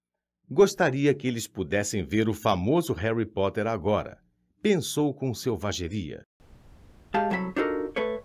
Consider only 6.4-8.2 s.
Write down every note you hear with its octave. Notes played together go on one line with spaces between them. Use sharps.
G#2 G#3 G4 F5 A5
C2 F#3 A4 E5 B5
D4 D#4 F4 F#4 A4 A#4
A3 A4 B4 C#5